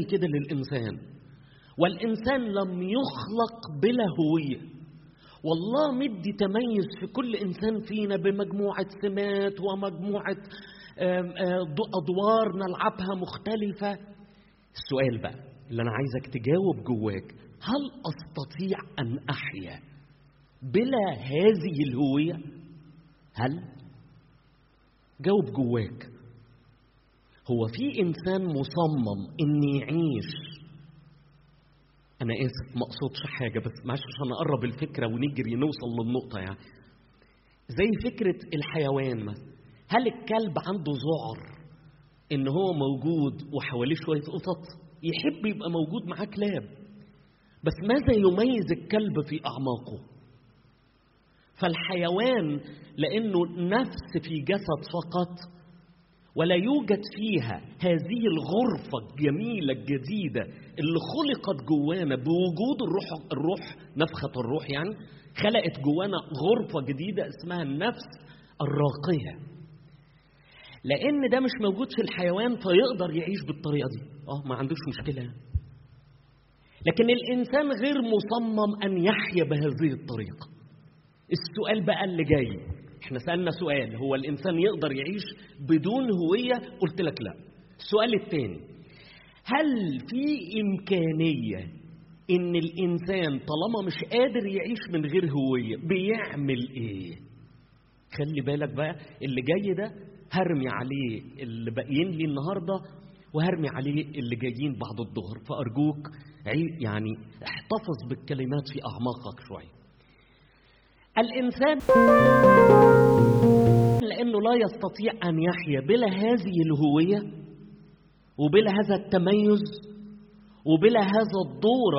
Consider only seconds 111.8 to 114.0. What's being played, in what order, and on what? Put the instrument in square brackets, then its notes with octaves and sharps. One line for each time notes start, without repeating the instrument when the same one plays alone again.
[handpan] C5
A#3
D5
C3
C5
G3 C5
A#4
C3 G#4
A#4
C3
A#2
A#3
A#2